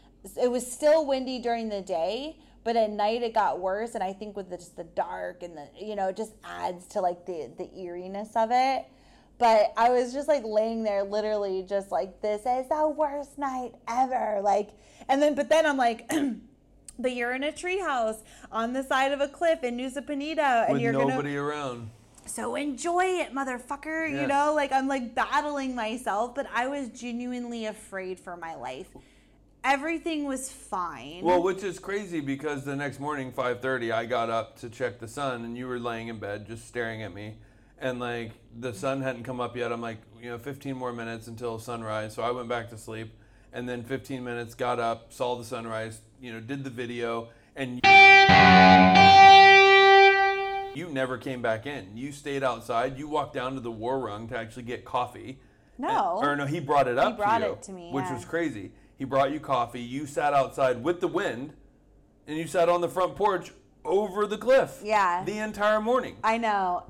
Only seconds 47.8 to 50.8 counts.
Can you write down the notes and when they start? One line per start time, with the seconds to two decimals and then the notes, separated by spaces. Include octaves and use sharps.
47.84 G4
48.29 F#2
48.95 G4